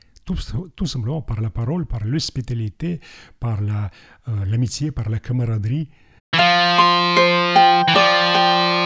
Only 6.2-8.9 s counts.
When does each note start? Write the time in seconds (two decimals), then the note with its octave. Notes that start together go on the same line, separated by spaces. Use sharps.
6.34 E3
6.39 F3 F5
6.78 C6
7.17 C5
7.56 G5
7.88 E3
7.95 F3 D5
8.35 G5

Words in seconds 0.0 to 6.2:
tout, tout, simplement par la parole, par l'hospitalité, par l'amitié, par la camaraderie.